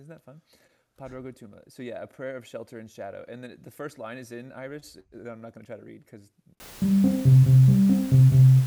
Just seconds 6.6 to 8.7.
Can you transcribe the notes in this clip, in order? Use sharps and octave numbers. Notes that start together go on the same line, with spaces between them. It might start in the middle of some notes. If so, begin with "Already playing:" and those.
G3
C4
C3
C3
G3
C4
C3
C3